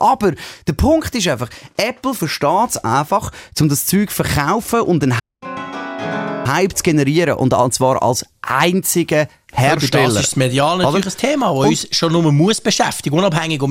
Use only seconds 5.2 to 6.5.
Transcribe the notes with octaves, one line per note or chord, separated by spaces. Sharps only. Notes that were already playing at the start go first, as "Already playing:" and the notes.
F#3 C4
C#4 E5 F#5 A#5
B3 E4 F#4 G4 A#4
E3 F#3 A3 D#4 G#4 D#5
C#3 G#3 A4 A5
E4